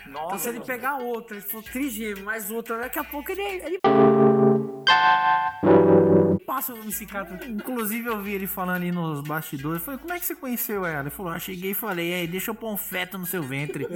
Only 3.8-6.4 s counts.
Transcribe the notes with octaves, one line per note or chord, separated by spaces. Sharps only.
C#3 A3 G4
F#5 A5 C6 G6
G2 E3 F#3 G3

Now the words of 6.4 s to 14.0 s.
passa o MC Catra. Inclusive eu vi ele falando ali nos bastidores. Falei, como é que você conheceu ela? Ele falou, ah, cheguei e falei, aí, deixa eu pôr um feto no seu ventre.